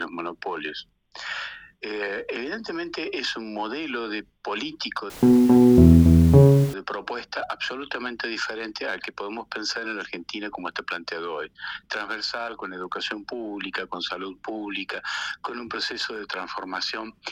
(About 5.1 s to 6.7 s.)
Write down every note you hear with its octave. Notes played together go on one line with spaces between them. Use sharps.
B2
B2
E2
E2
C#3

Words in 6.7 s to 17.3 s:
de propuesta absolutamente diferente al que podemos pensar en la Argentina como está planteado hoy. Transversal, con educación pública, con salud pública, con un proceso de transformación